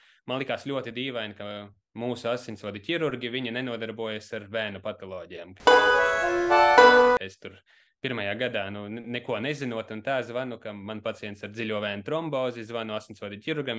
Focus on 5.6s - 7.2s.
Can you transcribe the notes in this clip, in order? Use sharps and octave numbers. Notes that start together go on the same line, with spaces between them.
G#4 B4
C#5 E5
F4
A4 D5 F#5 A5
B3 B4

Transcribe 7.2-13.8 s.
Es tur pirmajā gadā nu, neko nezinot, un tā zvanu, ka man pacients ar dziļo vēnu trombozi, zvanu asinsvadu ķirurgam.